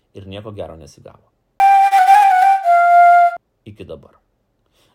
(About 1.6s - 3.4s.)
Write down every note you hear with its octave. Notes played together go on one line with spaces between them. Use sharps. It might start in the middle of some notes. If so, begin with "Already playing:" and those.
Already playing: G5
G5
F#5
G5
G#5
G5
F#5
G5
F5